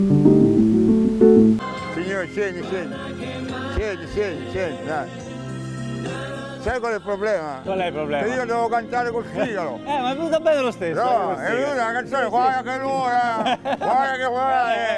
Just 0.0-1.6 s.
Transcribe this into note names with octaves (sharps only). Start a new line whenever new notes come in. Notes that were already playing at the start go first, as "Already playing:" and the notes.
Already playing: G3
D3
A3 D#4 G4
A2
A2
F#3
A3
A3
A3 F#4 A4
A2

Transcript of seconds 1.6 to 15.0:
Signore, scendi, scendi. Scendi, scendi, scendi, dai. Sai qual è il problema? Qual è il problema? Che io devo cantare col sigaro. Eh, ma è venuta bene lo stesso. No, eh, è venuta una canzone, guarda che luna, guarda che guarda.